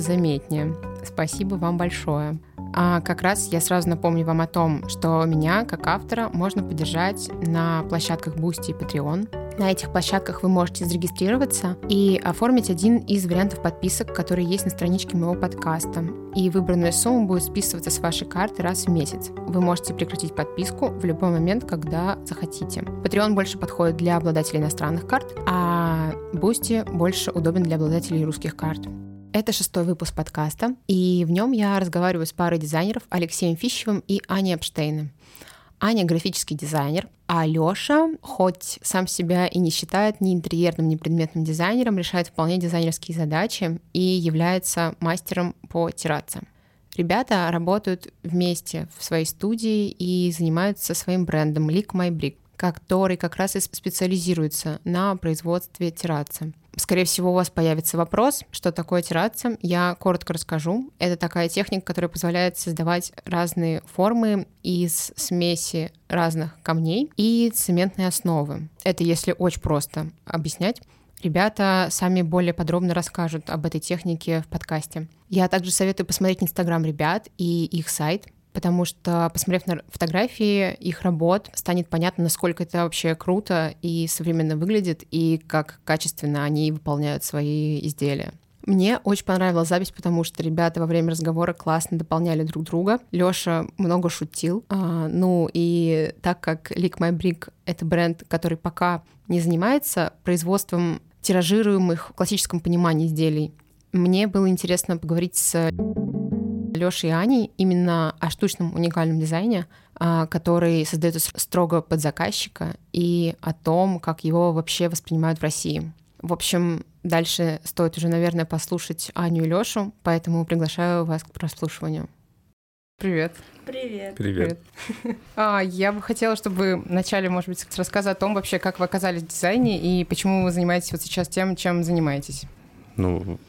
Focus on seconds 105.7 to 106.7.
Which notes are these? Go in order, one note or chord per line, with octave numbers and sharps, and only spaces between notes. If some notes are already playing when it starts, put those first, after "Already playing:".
Already playing: F2
G3 A3
C#3 G3 A3
A#3
G3 A3
F#2 G#3 A#3